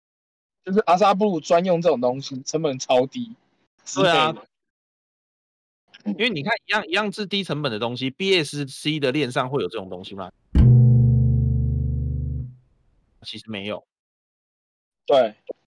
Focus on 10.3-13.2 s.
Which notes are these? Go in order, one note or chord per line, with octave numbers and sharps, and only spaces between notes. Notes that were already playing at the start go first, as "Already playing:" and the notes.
D2 B2